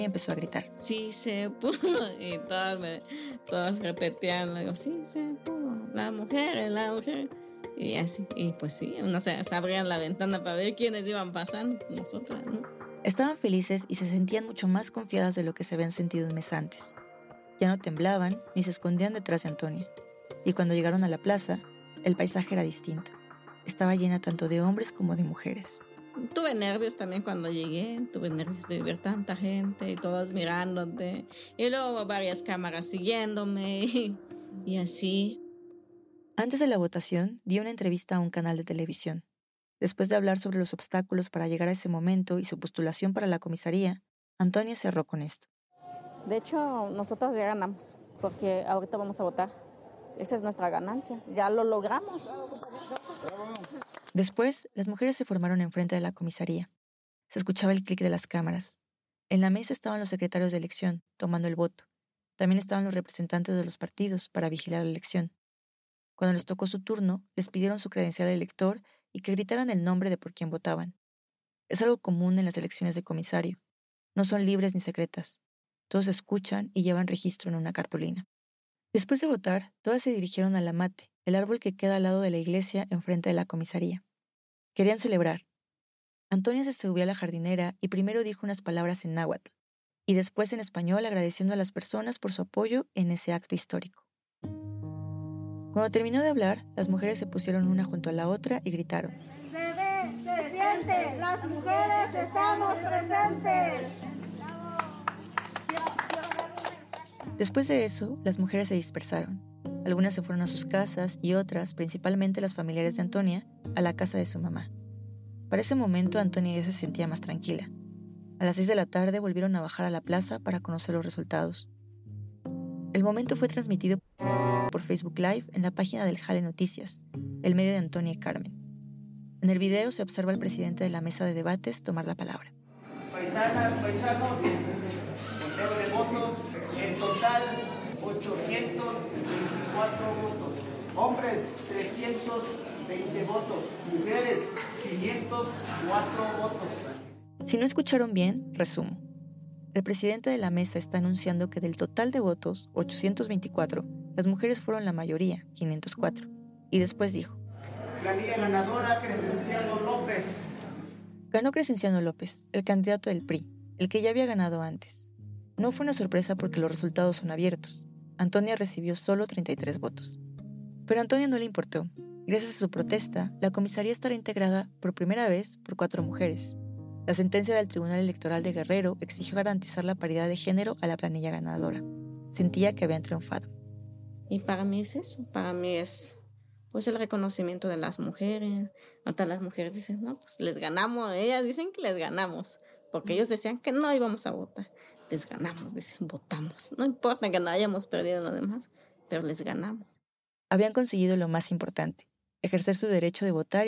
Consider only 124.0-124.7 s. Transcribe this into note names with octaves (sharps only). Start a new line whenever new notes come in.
B2 G3 C#4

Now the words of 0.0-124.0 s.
empezó a gritar. Sí se pudo. Y todas, me, todas repetían, digo, sí se pudo. La mujer, la mujer. Y así, y pues sí, no se, abrían la ventana para ver quiénes iban pasando, nosotras, ¿no? Estaban felices y se sentían mucho más confiadas de lo que se habían sentido un mes antes. Ya no temblaban ni se escondían detrás de Antonia. Y cuando llegaron a la plaza, el paisaje era distinto. Estaba llena tanto de hombres como de mujeres. Tuve nervios también cuando llegué, tuve nervios de ver tanta gente y todos mirándote. Y luego varias cámaras siguiéndome y, y así. Antes de la votación, di una entrevista a un canal de televisión. Después de hablar sobre los obstáculos para llegar a ese momento y su postulación para la comisaría, Antonia cerró con esto. De hecho, nosotros ya ganamos, porque ahorita vamos a votar. Esa es nuestra ganancia. Ya lo logramos. Después, las mujeres se formaron enfrente de la comisaría. Se escuchaba el clic de las cámaras. En la mesa estaban los secretarios de elección, tomando el voto. También estaban los representantes de los partidos para vigilar la elección. Cuando les tocó su turno, les pidieron su credencial de elector y que gritaran el nombre de por quién votaban. Es algo común en las elecciones de comisario. No son libres ni secretas. Todos escuchan y llevan registro en una cartulina. Después de votar, todas se dirigieron al amate, el árbol que queda al lado de la iglesia enfrente de la comisaría. Querían celebrar. Antonia se subió a la jardinera y primero dijo unas palabras en náhuatl, y después en español agradeciendo a las personas por su apoyo en ese acto histórico. Cuando terminó de hablar, las mujeres se pusieron una junto a la otra y gritaron. Se ve, se siente, las mujeres estamos presentes. Después de eso, las mujeres se dispersaron. Algunas se fueron a sus casas y otras, principalmente las familiares de Antonia, a la casa de su mamá. Para ese momento Antonia ya se sentía más tranquila. A las seis de la tarde volvieron a bajar a la plaza para conocer los resultados. El momento fue transmitido